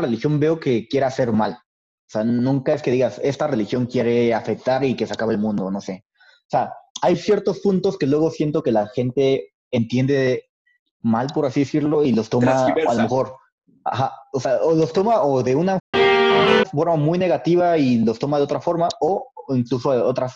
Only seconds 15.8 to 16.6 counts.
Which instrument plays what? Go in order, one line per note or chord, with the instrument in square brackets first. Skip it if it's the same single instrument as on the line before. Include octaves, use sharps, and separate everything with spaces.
[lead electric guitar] A#3 [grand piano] G4
[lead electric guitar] G#3
[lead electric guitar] A3 [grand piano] B4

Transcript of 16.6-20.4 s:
forma muy negativa y los toma de otra forma, o, incluso de otras